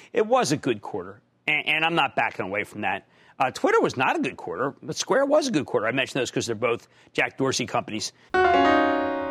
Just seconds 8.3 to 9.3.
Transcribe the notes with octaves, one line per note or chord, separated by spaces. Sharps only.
F#4
F4
C#4
D#4